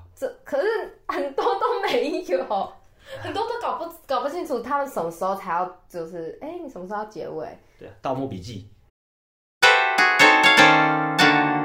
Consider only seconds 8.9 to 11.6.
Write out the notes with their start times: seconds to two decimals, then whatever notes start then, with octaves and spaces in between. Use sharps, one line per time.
9.62 F#4 G4 A4 B4 C5 E5
9.98 F#4 G#4
10.19 C4 D#4 A4 C5 C#5
10.43 C#5 F5
10.57 D#3 C#4 A4 C5 D5
11.19 D3 D#3 A#3 F#4 A5